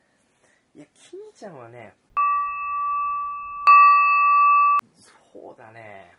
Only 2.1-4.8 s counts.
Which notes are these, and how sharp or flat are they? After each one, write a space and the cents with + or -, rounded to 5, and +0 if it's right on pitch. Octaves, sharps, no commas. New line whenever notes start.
D6 -25
D6 -25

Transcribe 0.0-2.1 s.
いや金ちゃんはね